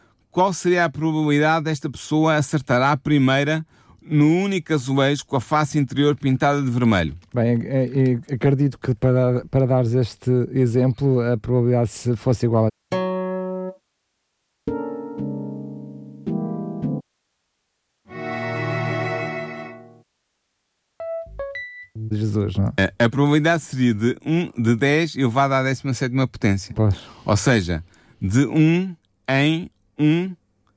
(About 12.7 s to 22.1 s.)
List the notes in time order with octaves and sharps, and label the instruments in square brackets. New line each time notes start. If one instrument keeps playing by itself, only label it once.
[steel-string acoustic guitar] F#3
[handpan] A#3 C#4 D4 A4 A#4
C#3 G#3 C4 D4
E3 G3 G#3 A#3 E4 G4
D3 F#3 A3 B3 C4
[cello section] A#2 D#3 F#4 E5
[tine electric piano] E5
G#1
C#5
B6
A2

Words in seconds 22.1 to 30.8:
de Jesus, não é? A, a probabilidade seria de, 1, de 10 elevado à 17 potência. Pois. Ou seja, de 1 em 1